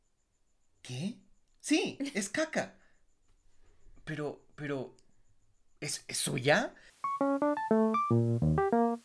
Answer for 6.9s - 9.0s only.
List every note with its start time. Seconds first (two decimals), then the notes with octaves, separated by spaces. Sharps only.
7.04 C#6
7.21 C#4
7.42 D4
7.57 A5
7.71 A3
7.94 D6
8.11 A#2
8.42 D#2
8.58 G4
8.73 A#3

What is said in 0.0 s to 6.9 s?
¿Qué? Sí, es caca. Pero, pero, ¿es, suya?